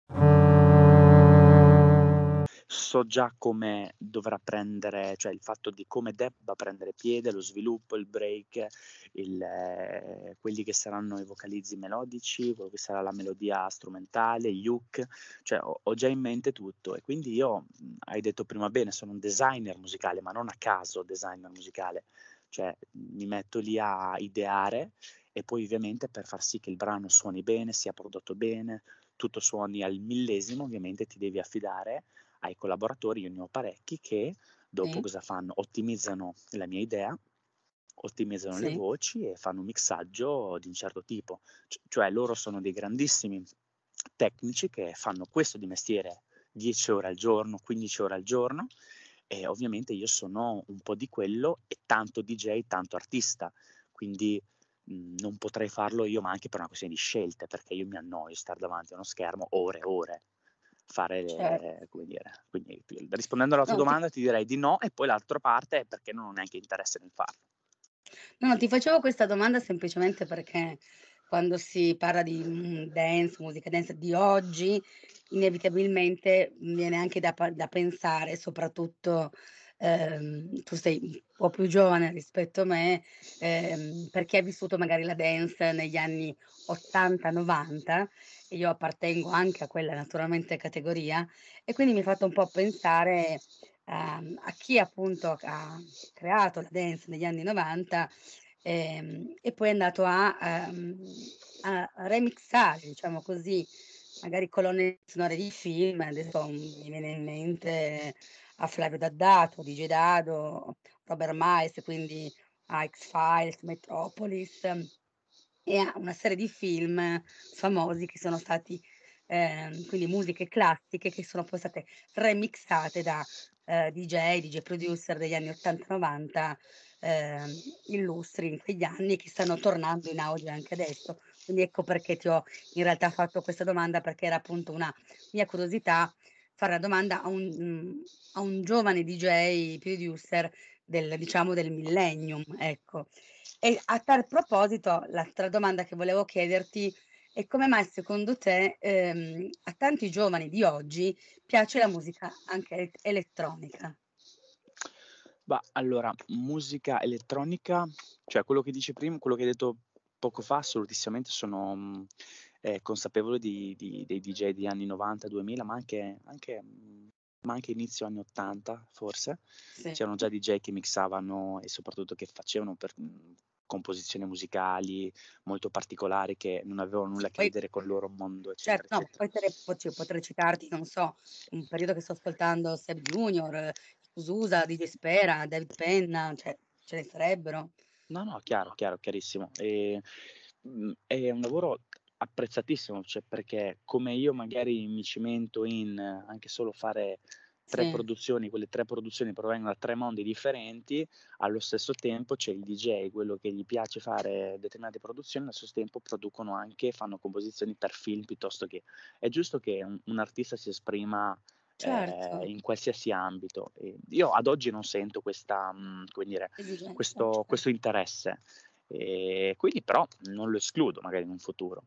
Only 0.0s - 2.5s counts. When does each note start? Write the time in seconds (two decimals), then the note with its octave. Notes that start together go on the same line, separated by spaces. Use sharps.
0.13 F#2 D3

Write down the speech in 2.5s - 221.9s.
so già come dovrà prendere, cioè il fatto di come debba prendere piede, lo sviluppo, il break, il, eh, quelli che saranno i vocalizzi melodici, quello che sarà la melodia strumentale, gli hook, cioè ho, ho già in mente tutto. E quindi io, hai detto prima bene, sono un designer musicale, ma non a caso designer musicale, cioè mi metto lì a ideare e poi ovviamente per far sì che il brano suoni bene, sia prodotto bene, tutto suoni al millesimo, ovviamente ti devi affidare ai collaboratori, io ne ho parecchi, che dopo sì. cosa fanno? Ottimizzano la mia idea, ottimizzano sì. le voci e fanno un mixaggio di un certo tipo. C- cioè loro sono dei grandissimi tecnici che fanno questo di mestiere 10 ore al giorno, 15 ore al giorno e ovviamente io sono un po' di quello e tanto DJ, tanto artista, quindi non potrei farlo io, ma anche per una questione di scelte, perché io mi annoio stare davanti a uno schermo ore e ore, fare, certo. come dire, quindi rispondendo alla tua no, domanda ti... ti direi di no e poi l'altra parte è perché non ho neanche interesse nel farlo. No, ti facevo questa domanda semplicemente perché quando si parla di mm, dance, musica dance di oggi, inevitabilmente viene anche da, da pensare, soprattutto ehm, tu sei un po' più giovane rispetto a me, ehm, perché hai vissuto magari la dance negli anni 80-90 e io appartengo anche a quella naturalmente categoria e quindi mi ha fatto un po' pensare ehm, a chi appunto ha creato la dance negli anni 90 ehm, e poi è andato a, ehm, a remixare, diciamo così, magari colonne sonore di film, adesso mi viene in mente a Flavio Daddato, DJ Dado, Robert Miles, quindi a X-Files, Metropolis e a una serie di film famosi che sono stati eh, quindi musiche classiche che sono poi state remixate da eh, DJ, DJ producer degli anni 80-90 eh, illustri in quegli anni che stanno tornando in audio anche adesso. Quindi ecco perché ti ho in realtà fatto questa domanda perché era appunto una mia curiosità fare una domanda a un, a un giovane DJ producer del, diciamo, del millennium, ecco. E a tal proposito, l'altra domanda che volevo chiederti è come mai secondo te ehm, a tanti giovani di oggi piace la musica anche elettronica? Bah, allora, musica elettronica, cioè quello che dici prima, quello che hai detto poco fa, assolutissimamente sono mh, eh, consapevole di, di, dei DJ degli anni 90, 2000, ma anche, anche, ma anche inizio anni 80 forse. Sì. C'erano già DJ che mixavano e soprattutto che facevano per, composizioni musicali molto particolari che non avevano nulla a che vedere con il loro mondo, eccetera. Certo, no, poi te, potrei citarti, non so, un periodo che sto ascoltando Seb Junior, Ususa, DJ Spera, David Penna, cioè ce ne sarebbero. No, no, chiaro, chiaro, chiarissimo. E, mh, è un lavoro apprezzatissimo, cioè perché come io magari mi cimento in anche solo fare tre sì. produzioni, quelle tre produzioni provengono da tre mondi differenti, allo stesso tempo c'è il DJ, quello che gli piace fare determinate produzioni, allo stesso tempo producono anche, fanno composizioni per film piuttosto che... È giusto che un, un artista si esprima certo. eh, in qualsiasi ambito. E io ad oggi non sento questa, mh, mm, dire, questo, certo. questo, interesse, e quindi però non lo escludo magari in un futuro.